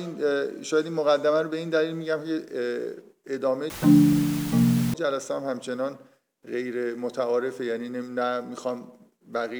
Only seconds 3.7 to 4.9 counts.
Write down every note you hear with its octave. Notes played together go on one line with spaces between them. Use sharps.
D3 F3 A3 D4
C3 F3 A#3